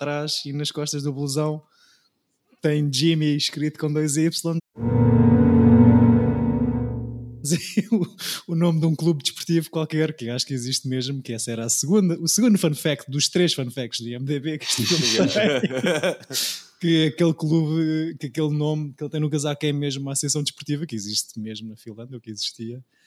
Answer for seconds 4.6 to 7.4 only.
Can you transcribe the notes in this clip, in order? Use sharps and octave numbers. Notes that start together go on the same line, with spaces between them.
C#2 F#2 A#2 D3 A#3 B3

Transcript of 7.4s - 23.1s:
e o, o nome de um clube desportivo qualquer, que acho que existe mesmo, que essa era a segunda, o segundo fun fact dos três fun facts do IMDB que que aquele clube, que aquele nome que ele tem no casaco é mesmo uma associação desportiva que existe mesmo na Finlândia, ou que existia